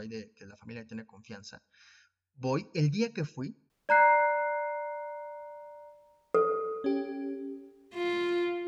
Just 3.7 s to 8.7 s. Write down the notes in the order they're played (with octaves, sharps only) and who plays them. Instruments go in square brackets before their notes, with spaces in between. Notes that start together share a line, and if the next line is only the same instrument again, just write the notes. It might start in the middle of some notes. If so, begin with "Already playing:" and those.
[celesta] D5 A#5 F#6 C7
[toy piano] A4
[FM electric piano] C#4 G4
[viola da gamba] F4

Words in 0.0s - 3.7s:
ahí de que la familia tiene confianza. Voy, el día que fui,